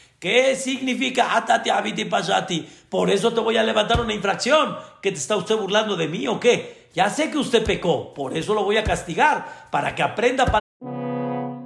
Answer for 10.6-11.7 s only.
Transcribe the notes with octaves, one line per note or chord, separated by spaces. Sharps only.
C#3 F3 B3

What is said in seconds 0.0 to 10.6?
¿Qué significa hatati, habiti, pasati? Por eso te voy a levantar una infracción. ¿Que te está usted burlando de mí o qué? Ya sé que usted pecó, por eso lo voy a castigar, para que aprenda para